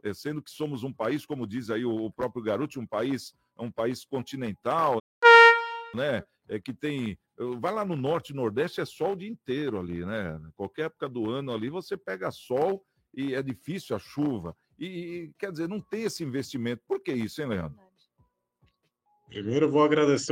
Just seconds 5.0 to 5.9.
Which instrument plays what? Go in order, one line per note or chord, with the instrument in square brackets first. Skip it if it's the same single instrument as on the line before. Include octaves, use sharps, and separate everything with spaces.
[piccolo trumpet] A#4